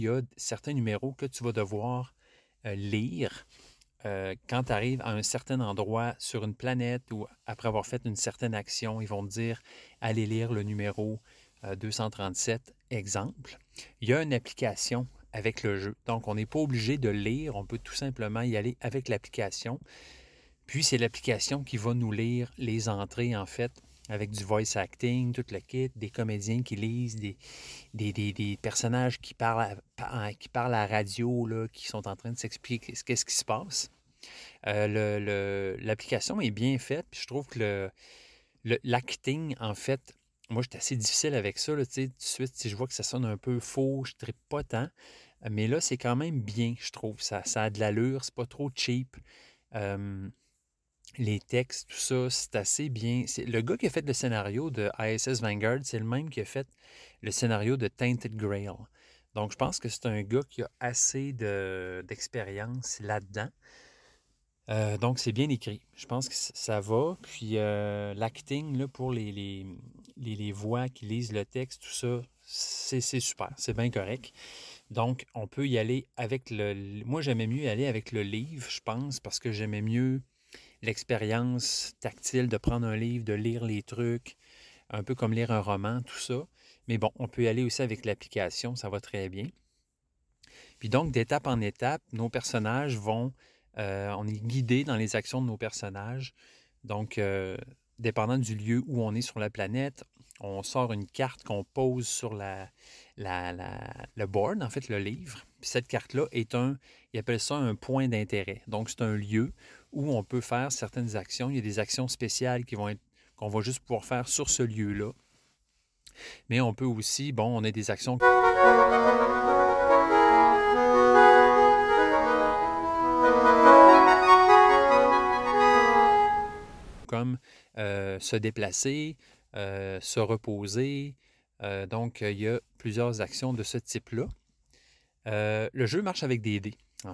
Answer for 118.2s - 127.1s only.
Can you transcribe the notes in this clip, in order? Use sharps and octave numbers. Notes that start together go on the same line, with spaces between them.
F#4 B4
F#4 A#4
C#5
A#3 B4
A#4 C#5
A#3
D#5 F#5
B3 B4 D#5
A#4 C#5
F#4
B4
C#4 A#4
B4
C#4 A#4
B4
E4 A#4 C#5
G#4 A#4
A#3
G#4
B3
F#4
G#4 B4
B3
G#4
G#4
A#4
D#4 B4
A#4 C#5
A#3
B4 D#5
G#4
E4
E4
B3
A#3 B4 D#5
E4 B4 D#5
C#4 B4 D#5
F#4 A#5
E5 G#5
F#4 F#5 A#5
D#6
F#4 A#5 C#6
G#4 B5 D#6
C#4 A#5 C#6
B3 B5 D#6
F#4 G#5 B5
B3 G#5 B5
A#5 C#6
G#4
B5 D#6
A#3
G#4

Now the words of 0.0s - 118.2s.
y a certains numéros que tu vas devoir lire euh, quand tu arrives à un certain endroit sur une planète ou après avoir fait une certaine action, ils vont te dire allez lire le numéro euh, 237, exemple. Il y a une application avec le jeu. Donc, on n'est pas obligé de lire, on peut tout simplement y aller avec l'application. Puis, c'est l'application qui va nous lire les entrées, en fait, avec du voice acting, tout le kit, des comédiens qui lisent, des, des, des- personnages qui parlent, à, qui parlent à la radio, qui sont en train de s'expliquer qu'est-ce qui se passe. Euh, L'application est bien faite, puis je trouve que l'acting, en fait, moi, j'étais assez difficile avec ça. Là, tout de suite, si je vois que ça sonne un peu faux, je ne pas tant. Mais là, c'est quand même bien, je trouve. Ça, a de l'allure, c'est pas trop cheap. Euh, les textes, tout ça, c'est assez bien. Le gars qui a fait le scénario de ISS Vanguard, c'est le même qui a fait le scénario de Tainted Grail. Donc, je pense que c'est un gars qui a assez de- d'expérience là-dedans. Euh, donc, c'est bien écrit. Je pense que ça va. Puis, euh, l'acting pour les, les, les, voix qui lisent le texte, tout ça, c'est super. C'est bien correct. Donc, on peut y aller avec le. Moi, j'aimais mieux y aller avec le livre, je pense, parce que j'aimais mieux l'expérience tactile de prendre un livre, de lire les trucs, un peu comme lire un roman, tout ça. Mais bon, on peut y aller aussi avec l'application, ça va très bien. Puis donc, d'étape en étape, nos personnages vont, on est guidé dans les actions de nos personnages. Donc, euh, dépendant du lieu où on est sur la planète, on sort une carte qu'on pose sur le board, en fait, le livre. Cette carte-là est un, ils appellent ça un point d'intérêt. Donc, c'est un lieu où on peut faire certaines actions. Il y a des actions spéciales qui vont qu'on va juste pouvoir faire sur ce lieu-là. Mais on peut aussi, bon, on a des actions